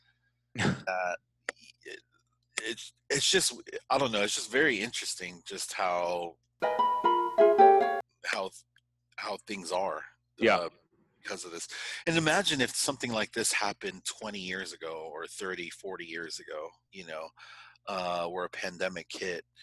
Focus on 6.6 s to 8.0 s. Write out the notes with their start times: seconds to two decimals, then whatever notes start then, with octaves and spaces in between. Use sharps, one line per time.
6.62 A#4 B4 D#5 G#5
6.79 B5
7.04 F4 A#4 B5
7.38 F4 G#4 E5
7.58 G4 A4 C#5
7.80 C#5 F5